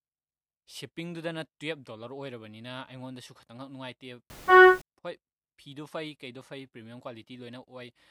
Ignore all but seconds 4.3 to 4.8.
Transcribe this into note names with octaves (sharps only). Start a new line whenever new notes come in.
F#4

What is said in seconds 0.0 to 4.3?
ꯁꯤꯞꯄꯤꯡꯗꯨꯗꯅ ꯇꯨꯌꯦꯜꯞ ꯗꯣꯂꯔ ꯑꯣꯏꯔꯕꯅꯤꯅ ꯑꯩꯉꯣꯟꯗꯁꯨ ꯈꯇꯪꯈꯛ ꯅꯨꯡꯉꯥꯏꯇꯦ